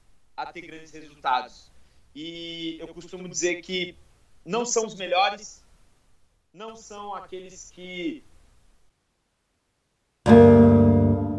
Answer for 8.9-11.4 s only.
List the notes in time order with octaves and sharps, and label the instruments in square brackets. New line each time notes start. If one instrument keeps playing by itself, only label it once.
[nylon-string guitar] D2 G2 A#3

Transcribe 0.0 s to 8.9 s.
a ter grandes resultados. E eu costumo dizer que não são os melhores, não são aqueles que